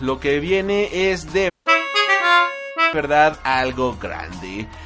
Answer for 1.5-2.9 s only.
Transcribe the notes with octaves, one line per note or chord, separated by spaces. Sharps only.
E4 C#5
G#4
G4
F4
E4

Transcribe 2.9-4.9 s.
verdad algo grande.